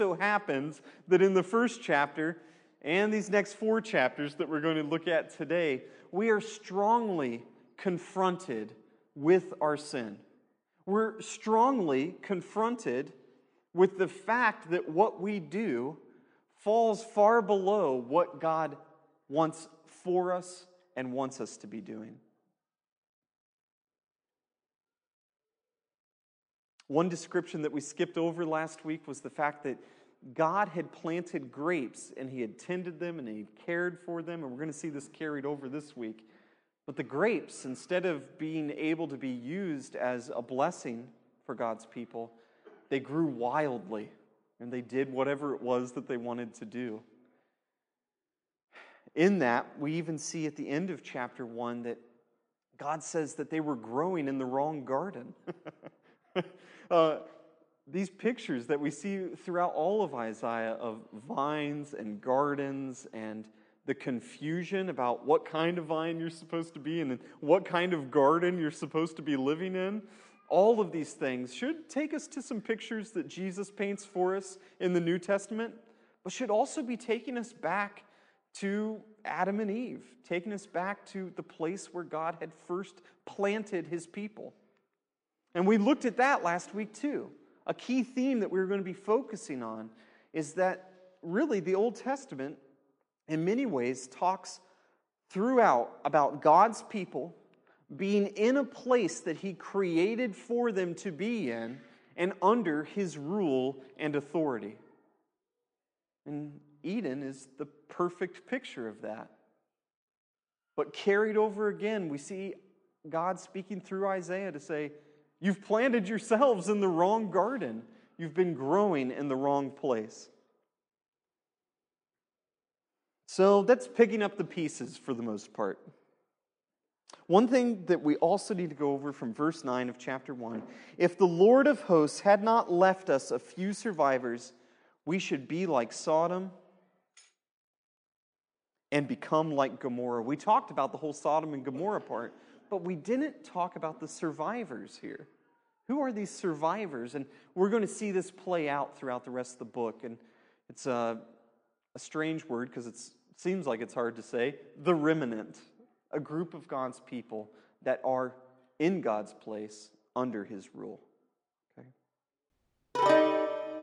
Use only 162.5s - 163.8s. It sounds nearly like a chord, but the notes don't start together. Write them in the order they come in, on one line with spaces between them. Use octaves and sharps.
B4 A4 G4 D5 D#4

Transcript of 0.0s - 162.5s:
so happens that in the first chapter and these next four chapters that we're going to look at today, we are strongly confronted with our sin. We're strongly confronted with the fact that what we do falls far below what God wants for us and wants us to be doing. One description that we skipped over last week was the fact that God had planted grapes and he had tended them and he cared for them, and we're going to see this carried over this week. But the grapes, instead of being able to be used as a blessing for God's people, they grew wildly and they did whatever it was that they wanted to do. In that, we even see at the end of chapter 1 that God says that they were growing in the wrong garden. uh, these pictures that we see throughout all of Isaiah of vines and gardens and the confusion about what kind of vine you're supposed to be and what kind of garden you're supposed to be living in, all of these things should take us to some pictures that Jesus paints for us in the New Testament, but should also be taking us back to Adam and Eve, taking us back to the place where God had first planted his people. And we looked at that last week too. A key theme that we we're going to be focusing on is that really the Old Testament, in many ways, talks throughout about God's people being in a place that He created for them to be in and under His rule and authority. And Eden is the perfect picture of that. But carried over again, we see God speaking through Isaiah to say, You've planted yourselves in the wrong garden. You've been growing in the wrong place. So that's picking up the pieces for the most part. One thing that we also need to go over from verse 9 of chapter 1 if the Lord of hosts had not left us a few survivors, we should be like Sodom and become like Gomorrah. We talked about the whole Sodom and Gomorrah part, but we didn't talk about the survivors here. Who are these survivors? And we're going to see this play out throughout the rest of the book. And it's a, a strange word because it seems like it's hard to say the remnant, a group of God's people that are in God's place under his rule. Okay?